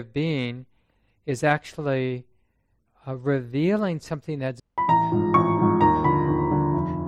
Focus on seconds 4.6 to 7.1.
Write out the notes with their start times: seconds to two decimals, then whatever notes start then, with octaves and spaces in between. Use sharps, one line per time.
4.78 B5
4.88 A1 A#5
5.12 G#2 F3
5.34 A1 C#6
5.58 G#2 F3
5.81 D#2 A#5
6.04 D3 F3 B5
6.28 D#2
6.51 D3 F3
6.73 F1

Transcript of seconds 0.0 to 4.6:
of being is actually uh, revealing something that's